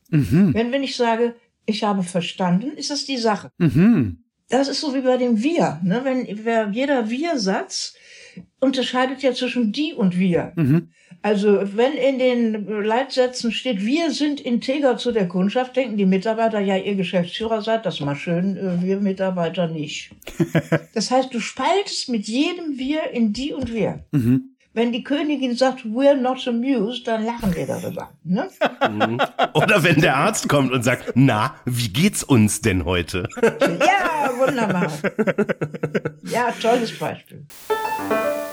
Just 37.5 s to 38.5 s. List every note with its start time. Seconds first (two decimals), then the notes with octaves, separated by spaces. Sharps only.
37.70 A4
37.85 A5
37.99 G2
38.11 A3
38.24 D4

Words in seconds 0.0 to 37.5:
Mhm. Wenn, wenn ich sage, ich habe verstanden, ist das die Sache. Mhm. Das ist so wie bei dem Wir. Ne? Wenn wer, jeder Wir-Satz unterscheidet ja zwischen die und wir. Mhm. Also wenn in den Leitsätzen steht, wir sind integer zu der Kundschaft, denken die Mitarbeiter, ja, ihr Geschäftsführer seid das mal schön, äh, wir Mitarbeiter nicht. das heißt, du spaltest mit jedem wir in die und wir. Mhm. Wenn die Königin sagt, we're not amused, dann lachen wir darüber. Ne? Oder wenn der Arzt kommt und sagt, na, wie geht's uns denn heute? Ja, wunderbar. Ja, tolles Beispiel.